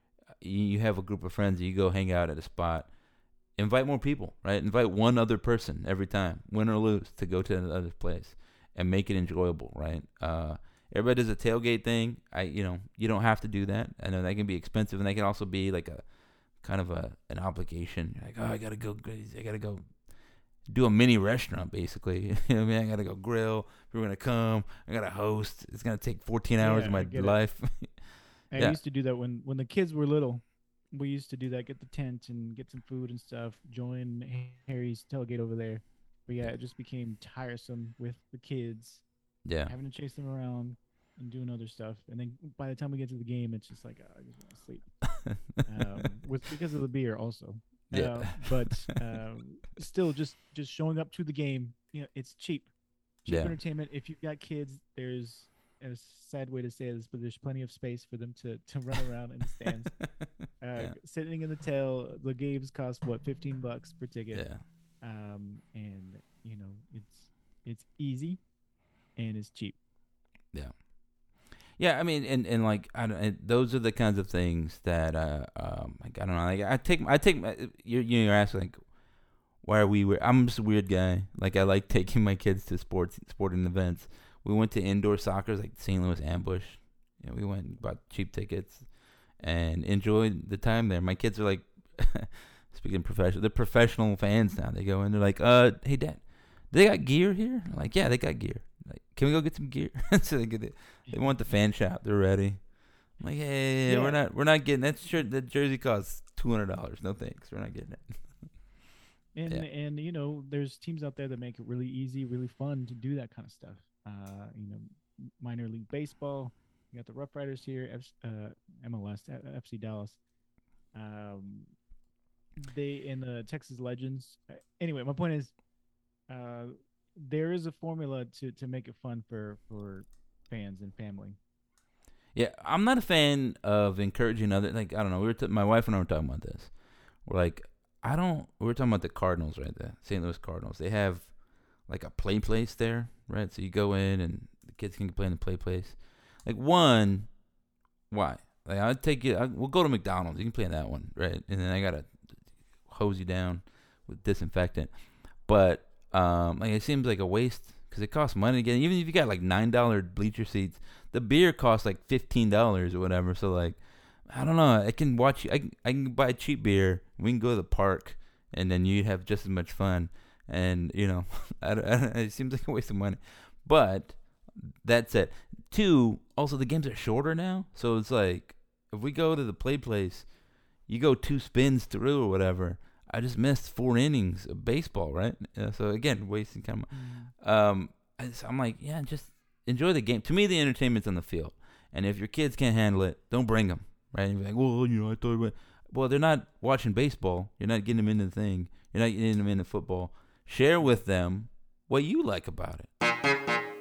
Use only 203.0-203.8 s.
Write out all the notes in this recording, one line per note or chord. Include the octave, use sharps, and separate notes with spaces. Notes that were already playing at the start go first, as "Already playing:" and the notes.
A#2
C#3
A#2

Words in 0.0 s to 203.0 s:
You, have a group of friends. You go hang out at a spot. Invite more people, right? Invite one other person every time, win or lose, to go to another place and make it enjoyable, right? Uh, everybody does a tailgate thing. I, you know, you don't have to do that. I know that can be expensive, and that can also be like a kind of a an obligation. You're like, oh, I gotta go, I gotta go do a mini restaurant basically. you know what I mean? I gotta go grill. We're gonna come. I gotta host. It's gonna take 14 hours Yeah, of my life. I Yeah. used to do that when when the kids were little. We used to do that, get the tent and get some food and stuff. Join Harry's tailgate over there. But yeah, it just became tiresome with the kids yeah, having to chase them around and doing other stuff. And then by the time we get to the game, it's just like oh, I just want to sleep. Um, with because of the beer also. Yeah. Uh, but um, still, just just showing up to the game, you know, it's cheap. Cheap Yeah. entertainment. If you've got kids, there's a sad way to say this, but there's plenty of space for them to, to run around in the stands. Uh, Yeah. Sitting in the tail, the games cost what, fifteen bucks per ticket. yeah, Um, and you know, it's it's easy, and it's cheap. yeah. I mean, and and like I don't. Those are the kinds of things that uh um like I don't know. Like I take I take my, you're you're asking like why are we weird? I'm just a weird guy. Like I like taking my kids to sports sporting events. We went to indoor soccer like St. Louis Ambush. You know, we went and bought cheap tickets and enjoyed the time there. My kids are like speaking professional. They're professional fans now. They go in. They're like, uh, hey dad, they got gear here. I'm like, yeah, they got gear. Like, can we go get some gear? so they get it. They want the fan shop. They're ready. I'm like, hey, Yeah. we're not, we're not getting that shirt. That jersey costs two hundred dollars. No thanks. We're not getting it. And Yeah. and you know, there's teams out there that make it really easy, really fun to do that kind of stuff. Uh, you know, minor league baseball. You got the Rough Riders here, F, uh, MLS, uh, FC Dallas. Um, they in the Texas Legends. Uh, Anyway, my point is, uh, there is a formula to to make it fun for for fans and family. Yeah, I'm not a fan of encouraging other. Like I don't know. We were t- my wife and I were talking about this. We're like, I don't. We were talking about the Cardinals, right? The St. Louis Cardinals. They have like a play place there, right? So you go in and the kids can play in the play place. Like one, why? Like I'd take you. I, we'll go to McDonald's. You can play in that one, right? And then I gotta hose you down with disinfectant. But um, like it seems like a waste because it costs money to get. Even if you got like nine dollar bleacher seats, the beer costs like fifteen dollars or whatever. So like, I don't know. I can watch. I can, I can buy cheap beer. We can go to the park, and then you have just as much fun. And you know, I don't, I don't, it seems like a waste of money. But that's it. Two, also the games are shorter now, so it's like if we go to the play place, you go two spins through or whatever. I just missed four innings of baseball, right? Uh, so again, wasting time. Um, I just- I'm like, yeah, just enjoy the game. To me, the entertainment's on the field, and if your kids can't handle it, don't bring them. Right? And you're like, well, you know, I thought, we-" well, they're not watching baseball. You're not getting them into the thing. You're not getting them into football. Share with them what you like about it.